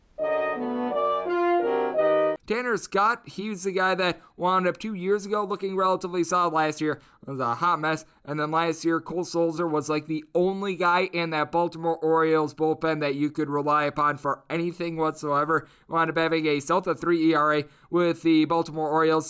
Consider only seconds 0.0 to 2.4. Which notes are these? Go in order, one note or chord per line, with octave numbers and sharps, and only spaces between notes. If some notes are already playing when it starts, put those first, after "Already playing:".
F#2 D3 F#3 D#5
D3 F#3 A3 B3
F#2 D5
F4
C3 F#3 D4 G4 A#4
D#3 G4 B4 D#5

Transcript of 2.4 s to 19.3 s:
Tanner Scott, he's the guy that wound up two years ago looking relatively solid last year. It was a hot mess. And then last year, Cole Sulser was like the only guy in that Baltimore Orioles bullpen that you could rely upon for anything whatsoever. Wound up having a of 3 ERA with the Baltimore Orioles.